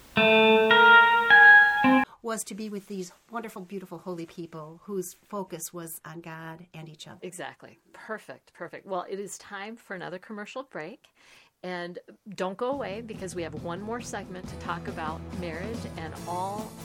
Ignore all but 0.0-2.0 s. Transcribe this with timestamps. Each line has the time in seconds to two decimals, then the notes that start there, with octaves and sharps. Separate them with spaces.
0.17 A3
0.71 A#4
1.30 G#5
1.84 C4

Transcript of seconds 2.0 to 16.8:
was to be with these wonderful, beautiful, holy people whose focus was on God and each other. Exactly. Perfect. Perfect. Well, it is time for another commercial break. And don't go away because we have one more segment to talk about marriage and all